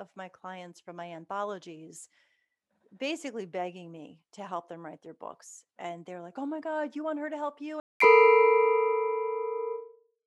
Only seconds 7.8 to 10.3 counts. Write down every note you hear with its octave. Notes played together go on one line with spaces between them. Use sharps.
A4 A#4 B5 C7 D7